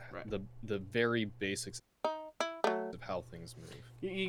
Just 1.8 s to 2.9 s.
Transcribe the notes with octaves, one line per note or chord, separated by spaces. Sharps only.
D#4
E4
F#3 A3